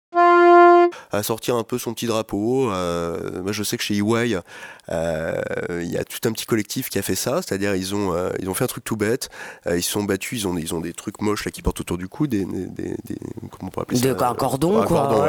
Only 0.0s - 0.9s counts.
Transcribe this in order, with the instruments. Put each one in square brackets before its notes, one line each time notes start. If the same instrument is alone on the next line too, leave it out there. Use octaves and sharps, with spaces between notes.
[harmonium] F4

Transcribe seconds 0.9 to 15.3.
à sortir un peu son petit drapeau. Euh, moi, je sais que chez EY, euh, il y a tout un petit collectif qui a fait ça. C'est-à-dire, ils ont euh, ils ont fait un truc tout bête. Ils se sont battus. Ils ont ils ont des trucs moches là qui portent autour du cou, des, des, des- des- comment on pourrait appeler De- ça un cordon, un quoi, Cordon, ouais.